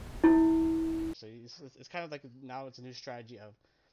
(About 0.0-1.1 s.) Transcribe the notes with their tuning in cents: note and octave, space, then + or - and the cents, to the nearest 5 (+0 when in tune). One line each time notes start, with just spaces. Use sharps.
E4 -25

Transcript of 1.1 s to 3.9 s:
So it's it's kind of like now it's a new strategy of